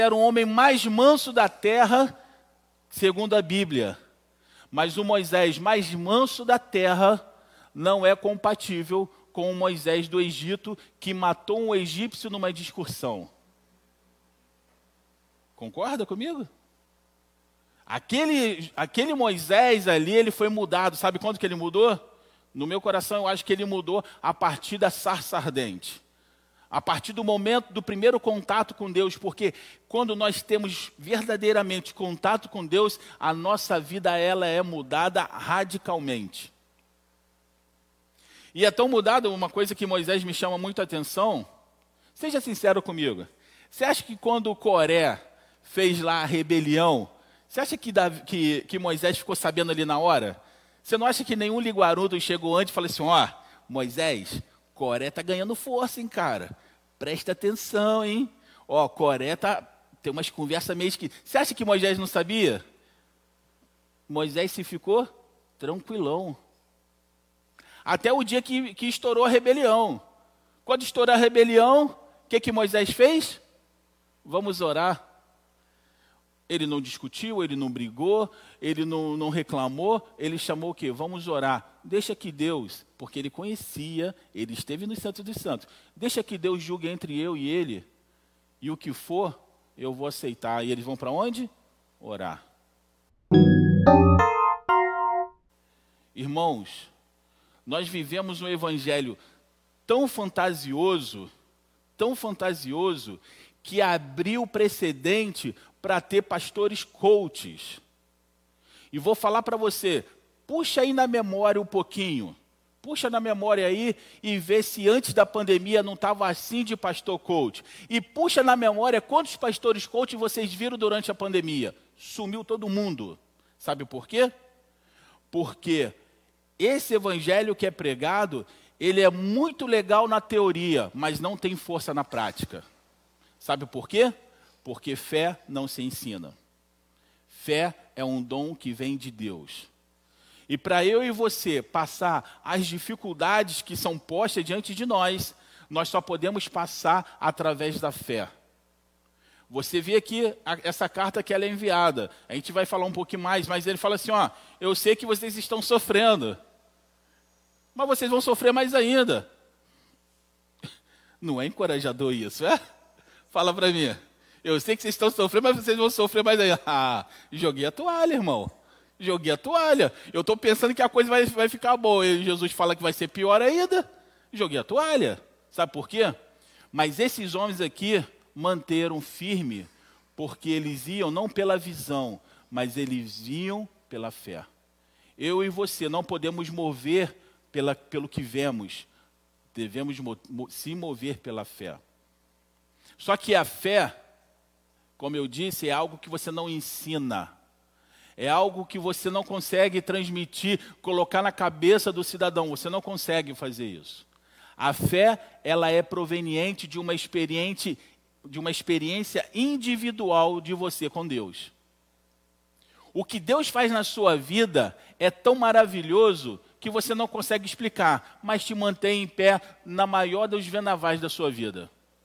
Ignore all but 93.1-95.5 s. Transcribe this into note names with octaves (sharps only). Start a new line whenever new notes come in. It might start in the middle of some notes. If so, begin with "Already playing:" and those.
G2 D#3 F3 F#3 B3 G#6
F2 C#4 D4 G4 A5 D#6
A4 A#4 F5 A5 C6 D#6
F#4 F5 A#5 C6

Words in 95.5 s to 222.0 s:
Irmãos, nós vivemos um evangelho tão fantasioso, tão fantasioso, que abriu precedente para ter pastores coaches. E vou falar para você, puxa aí na memória um pouquinho. Puxa na memória aí e vê se antes da pandemia não estava assim de pastor coach. E puxa na memória quantos pastores coach vocês viram durante a pandemia. Sumiu todo mundo. Sabe por quê? Porque esse evangelho que é pregado, ele é muito legal na teoria, mas não tem força na prática. Sabe por quê? Porque fé não se ensina. Fé é um dom que vem de Deus. E para eu e você passar as dificuldades que são postas diante de nós, nós só podemos passar através da fé. Você vê aqui essa carta que ela é enviada. A gente vai falar um pouquinho mais, mas ele fala assim: ó, eu sei que vocês estão sofrendo mas vocês vão sofrer mais ainda. Não é encorajador isso, é? Fala para mim. Eu sei que vocês estão sofrendo, mas vocês vão sofrer mais ainda. Ah, joguei a toalha, irmão. Joguei a toalha. Eu estou pensando que a coisa vai, vai ficar boa. E Jesus fala que vai ser pior ainda. Joguei a toalha. Sabe por quê? Mas esses homens aqui manteram firme, porque eles iam não pela visão, mas eles iam pela fé. Eu e você não podemos mover pela, pelo que vemos, devemos mo, se mover pela fé. Só que a fé, como eu disse, é algo que você não ensina. É algo que você não consegue transmitir, colocar na cabeça do cidadão. Você não consegue fazer isso. A fé, ela é proveniente de uma experiência de uma experiência individual de você com Deus. O que Deus faz na sua vida é tão maravilhoso que você não consegue explicar, mas te mantém em pé na maior dos venavais da sua vida.